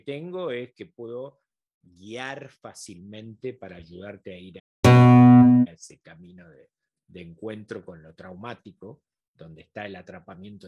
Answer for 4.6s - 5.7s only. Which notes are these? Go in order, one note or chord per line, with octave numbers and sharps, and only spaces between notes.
B2